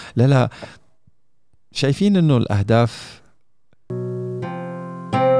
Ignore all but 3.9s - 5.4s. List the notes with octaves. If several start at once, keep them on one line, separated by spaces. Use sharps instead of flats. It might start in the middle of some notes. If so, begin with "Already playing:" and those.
Already playing: B2 F#3
C3 F3
C3 C4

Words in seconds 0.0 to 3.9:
لا لا. شايفين إنه الأهداف